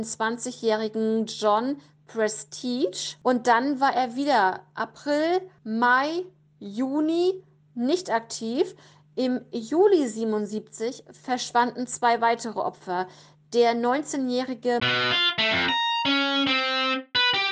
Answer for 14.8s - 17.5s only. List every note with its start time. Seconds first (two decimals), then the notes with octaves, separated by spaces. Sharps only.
14.82 B2
15.11 F4
15.38 A3
15.51 F2
15.69 A#5
16.06 C#4
16.47 C4
17.15 B4
17.34 G4